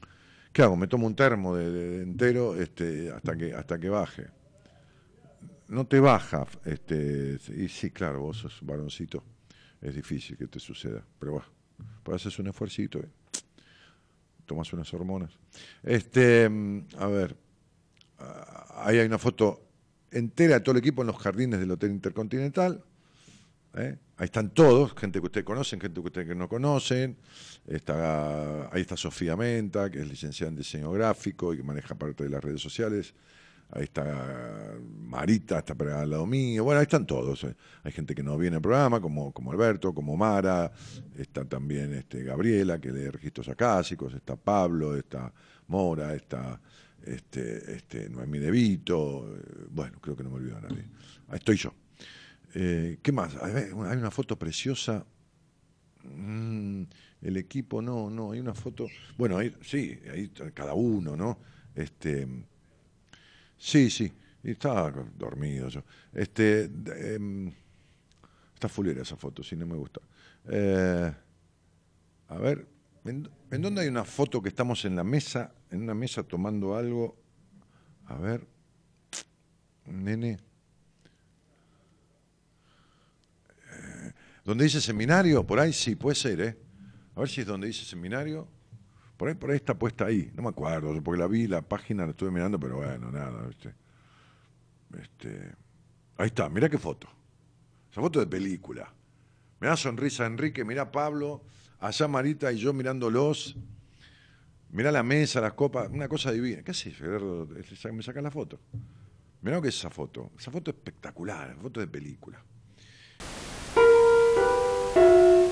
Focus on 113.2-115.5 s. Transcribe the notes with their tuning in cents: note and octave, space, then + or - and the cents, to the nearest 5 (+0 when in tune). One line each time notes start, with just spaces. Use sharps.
A#4 -5 B5 +0
G4 +0 B4 -10
F#4 -45 E5 +0